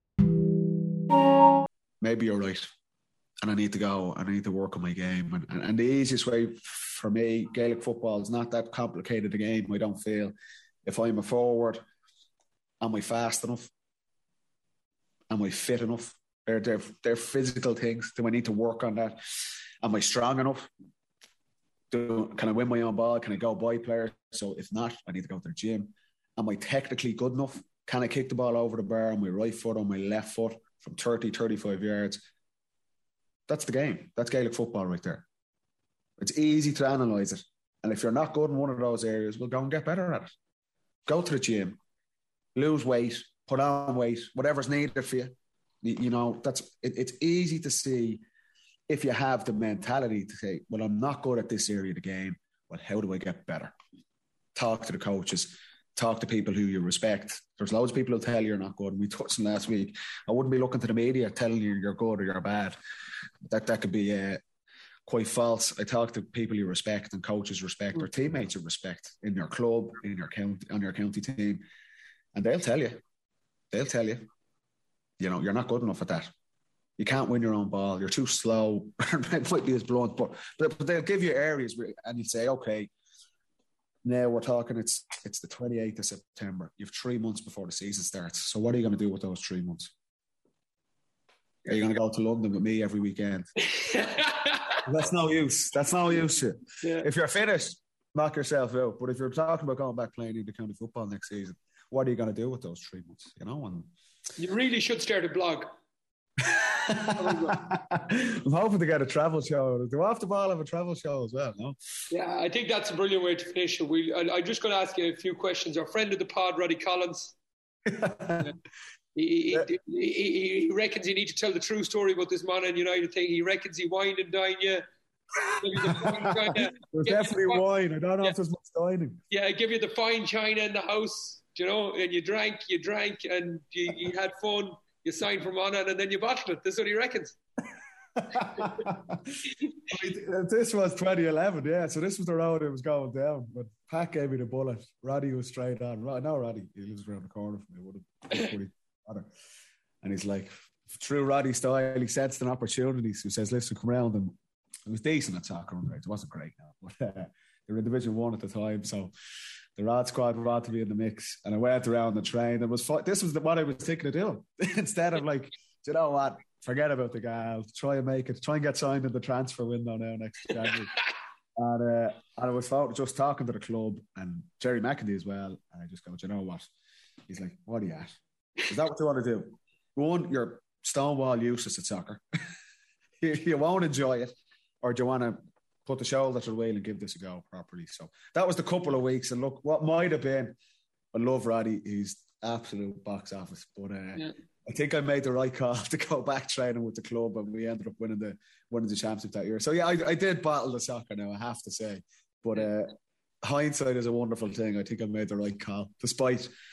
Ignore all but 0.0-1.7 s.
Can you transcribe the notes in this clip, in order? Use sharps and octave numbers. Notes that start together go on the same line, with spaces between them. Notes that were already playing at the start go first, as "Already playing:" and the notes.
E3 G3
C#4 A#5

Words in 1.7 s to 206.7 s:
maybe you're right, and I need to go and I need to work on my game. And, and, and the easiest way for me, Gaelic football is not that complicated a game. I don't feel if I'm a forward, am I fast enough? Am I fit enough? They're, they're, they're physical things. Do I need to work on that? Am I strong enough? Do, can I win my own ball? Can I go by players? So if not, I need to go to the gym. Am I technically good enough? Can I kick the ball over the bar on my right foot, on my left foot from 30, 35 yards? That's the game. That's Gaelic football right there. It's easy to analyse it. And if you're not good in one of those areas, we'll go and get better at it. Go to the gym, lose weight, put on weight, whatever's needed for you. You know, that's it, it's easy to see if you have the mentality to say, well, I'm not good at this area of the game. Well, how do I get better? Talk to the coaches, talk to people who you respect. There's loads of people who tell you you're not good. We touched on last week. I wouldn't be looking to the media telling you you're good or you're bad. That that could be uh, quite false. I talk to people you respect and coaches respect or teammates you respect in your club, in your county, on your county team, and they'll tell you, they'll tell you, you know, you're not good enough at that. You can't win your own ball. You're too slow. it might be as blunt, but, but but they'll give you areas where, and you say, okay, now we're talking. It's it's the 28th of September. You've three months before the season starts. So what are you going to do with those three months? Are you going to go to London with me every weekend? That's no use. That's no use. Yeah. If you're finished, knock yourself out. But if you're talking about going back playing in the county football next season, what are you going to do with those three months? You know, and You really should start a blog. I'm hoping to get a travel show. Do off the ball have a travel show as well? No. Yeah, I think that's a brilliant way to finish it. We, I, I'm just going to ask you a few questions. Our friend of the pod, Roddy Collins, he, he, he, he reckons you need to tell the true story about this Monaghan United thing. He reckons he wined and dined you. Give you the fine china. There's definitely wine. I don't know Yeah. if there's much dining. Yeah, give you the fine china in the house, you know, and you drank, you drank, and you, you had fun. You signed for Monaghan, and then you bottled it. That's what he reckons. this was 2011, yeah. So this was the road it was going down. But Pat gave me the bullet. Roddy was straight on. Rod- No, Roddy, he lives around the corner from me. Would have. And he's like, through Roddy style, he sets an opportunity. So he says, "Listen, come around." And it was decent at soccer. Right? It wasn't great now, but uh, they were in Division One at the time, so. The Rod squad wanted to be in the mix, and I went around the train. And was this was the, what I was thinking of doing instead of like, "Do you know what? Forget about the gal. Try and make it. Try and get signed in the transfer window now next January. and uh, and I was just talking to the club and Gerry McEntee as well. And I just go, "Do you know what? He's like, what are you at? Is that what you want to do? One, you're stonewall useless at soccer. you, you won't enjoy it, or do you want to put the shoulder to the wheel and give this a go properly? So that was the couple of weeks. And look, what might have been, I love Roddy. He's absolute box office, but uh, Yeah. I think I made the right call to go back training with the club, and we ended up winning the winning the championship that year. So yeah, I, I did battle the soccer now. I have to say, but uh, hindsight is a wonderful thing. I think I made the right call, despite